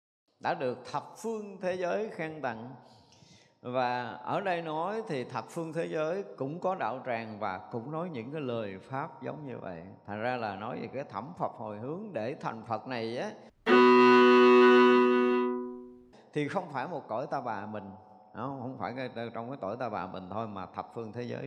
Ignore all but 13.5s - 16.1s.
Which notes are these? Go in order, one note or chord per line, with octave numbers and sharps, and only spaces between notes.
B3 F#4